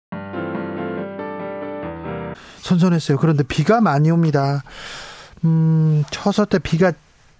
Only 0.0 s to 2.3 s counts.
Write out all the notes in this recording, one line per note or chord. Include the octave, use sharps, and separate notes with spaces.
G2
E3 A3 C4 F4
G2
E3 A3 C4 F4
G3
D4 A4 D5
G3
D4 A4 D5
E2
C3 E3 G3 A#3